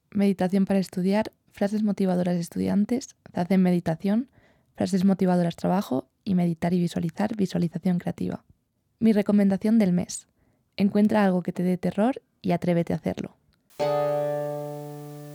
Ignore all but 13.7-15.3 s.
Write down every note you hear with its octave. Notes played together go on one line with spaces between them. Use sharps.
D3 G#4 F#5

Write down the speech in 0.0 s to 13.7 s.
Meditación para estudiar, frases motivadoras estudiantes, hacen meditación, frases motivadoras trabajo y meditar y visualizar, visualización creativa. Mi recomendación del mes. Encuentra algo que te dé terror y atrévete a hacerlo.